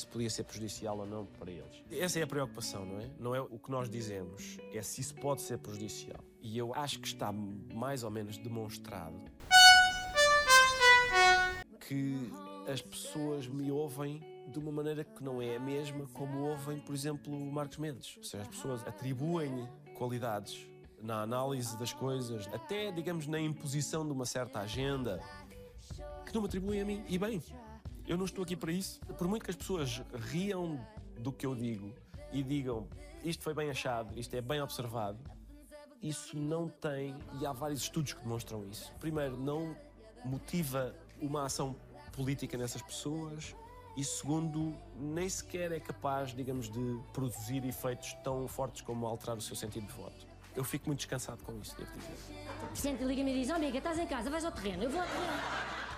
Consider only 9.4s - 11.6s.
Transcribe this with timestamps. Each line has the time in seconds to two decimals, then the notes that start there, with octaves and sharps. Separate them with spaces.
9.52 F#5
10.16 D5
10.48 C5
10.80 B4
11.12 F#4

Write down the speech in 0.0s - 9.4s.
isso podia ser prejudicial ou não para eles. Essa é a preocupação, não é? Não é o que nós dizemos, é se isso pode ser prejudicial. E eu acho que está mais ou menos demonstrado